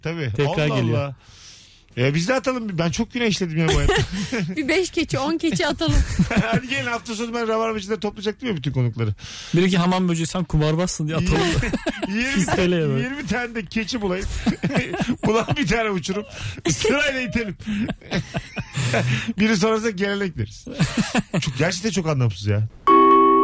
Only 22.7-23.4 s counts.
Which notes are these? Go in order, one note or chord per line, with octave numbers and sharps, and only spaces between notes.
C4 E4 G4 C#6
C#6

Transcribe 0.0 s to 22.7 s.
Tabii. Tekrar Allah geliyor. Allah. E, biz de atalım. Ben çok günah işledim ya bu hayatta. Bir beş keçi on keçi atalım. Hadi gelin hafta sonu ben Rabarbacı'da toplayacaktım ya bütün konukları. Bir iki hamam böceği sen kumarbazsın diye atalım. 20, Fisteleye tane, bak. 20 tane de keçi bulayım. Bulan bir tane uçurum. Sırayla itelim. Biri sonrasında gelenek deriz. Çok, gerçekten çok anlamsız ya.